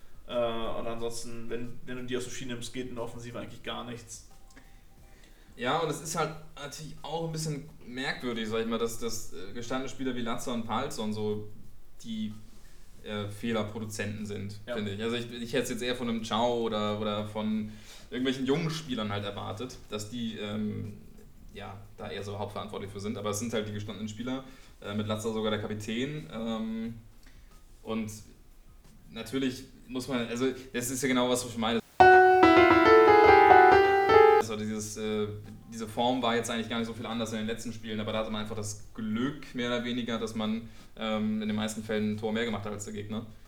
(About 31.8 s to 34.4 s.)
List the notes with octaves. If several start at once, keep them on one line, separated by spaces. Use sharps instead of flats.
F#4
E4
F4
E4
A4
G#4
G#4
G4
F#4
G4
A4
G#4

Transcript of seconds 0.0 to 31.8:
äh, und ansonsten, wenn, wenn du die aus dem Ski nimmst, geht in der Offensive eigentlich gar nichts. Ja, und es ist halt natürlich auch ein bisschen merkwürdig, sag ich mal, dass, dass äh, gestandene Spieler wie Latzer und Palzon so die äh, Fehlerproduzenten sind, Ja. finde ich. Also ich, ich hätte es jetzt eher von einem Ciao oder, oder von irgendwelchen jungen Spielern halt erwartet, dass die ähm, ja, da eher so hauptverantwortlich für sind. Aber es sind halt die gestandenen Spieler, äh, mit Latzer sogar der Kapitän. Ähm, und natürlich muss man, also das ist ja genau was, ich meine.